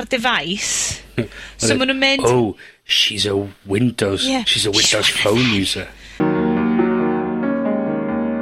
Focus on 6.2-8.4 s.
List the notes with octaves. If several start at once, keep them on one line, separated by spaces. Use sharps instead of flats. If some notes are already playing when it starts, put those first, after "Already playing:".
Already playing: D#2 D#3 F#3
D#2
D#2
F#3
D#3
D#2
C#4
G#3
D#3
D#2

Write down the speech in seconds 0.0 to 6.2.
device. Hmm. so e, maen nhw'n mynd... Oh, she's a Windows, yeah, she's a Windows she's phone them. user.